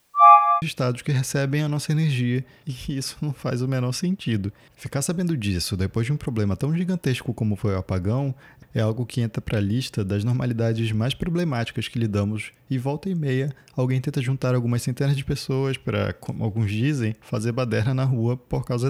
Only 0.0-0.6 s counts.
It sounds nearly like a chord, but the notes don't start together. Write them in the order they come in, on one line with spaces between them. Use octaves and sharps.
D6 F5 G#5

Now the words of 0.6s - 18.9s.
estados que recebem a nossa energia, e isso não faz o menor sentido. Ficar sabendo disso depois de um problema tão gigantesco como foi o apagão é algo que entra para a lista das normalidades mais problemáticas que lidamos, e volta e meia alguém tenta juntar algumas centenas de pessoas para, como alguns dizem, fazer baderna na rua por causa